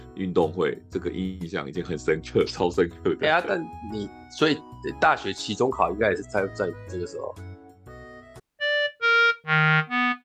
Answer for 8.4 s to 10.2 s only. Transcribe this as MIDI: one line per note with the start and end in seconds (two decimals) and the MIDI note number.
8.60 8.86 74
9.02 9.30 70
9.46 9.79 51
9.90 10.11 59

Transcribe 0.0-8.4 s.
运动会这个印象已经很深刻，超深刻的。对啊，但你所以大学期中考应该也是在在这个时候，